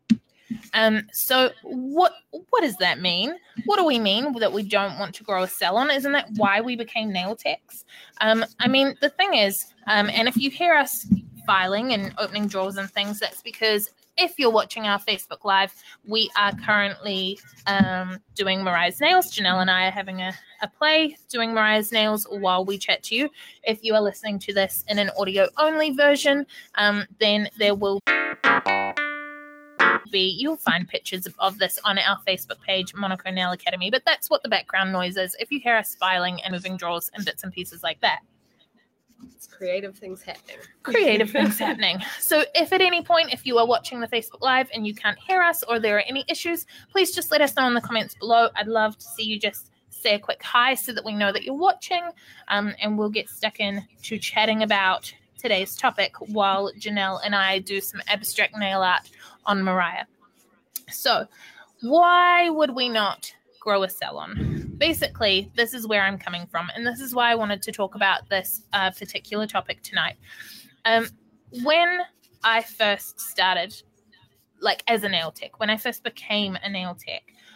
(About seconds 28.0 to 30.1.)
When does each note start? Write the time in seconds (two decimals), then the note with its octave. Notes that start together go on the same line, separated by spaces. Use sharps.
28.07 C#4 D#4 F4 A4
28.44 C#3 G3 A#3 C4 C#4
28.66 G2 F#4
28.97 D4
29.80 F3 F#3 A3 A#3 C#4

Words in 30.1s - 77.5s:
be, you'll find pictures of, of this on our Facebook page, Monaco Nail Academy. But that's what the background noise is. If you hear us filing and moving drawers and bits and pieces like that It's creative things happening. creative things happening. So, if at any point, if you are watching the Facebook Live and you can't hear us or there are any issues, please just let us know in the comments below. I'd love to see you just say a quick hi so that we know that you're watching, um, and we'll get stuck in to chatting about today's topic while Janelle and I do some abstract nail art on Mariah. So, why would we not grow a salon? Basically, this is where I'm coming from, and this is why I wanted to talk about this uh, particular topic tonight. Um, when I first started, like as a nail tech, when I first became a nail tech,